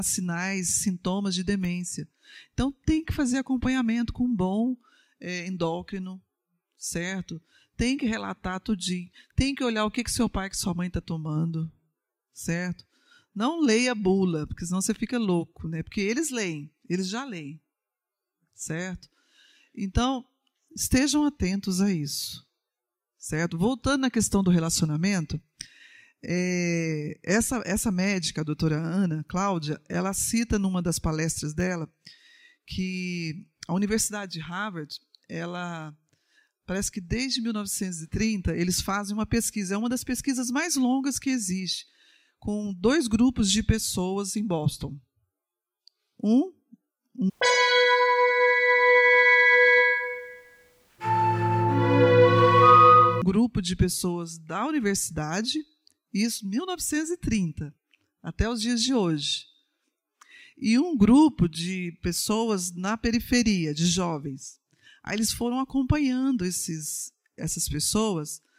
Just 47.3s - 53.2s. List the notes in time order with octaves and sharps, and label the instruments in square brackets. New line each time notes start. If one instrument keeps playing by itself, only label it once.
[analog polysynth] B4 G#6 B6 C#7
[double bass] A2 F3 [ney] A5
[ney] C#4 [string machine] B4
[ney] C#6
[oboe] D#6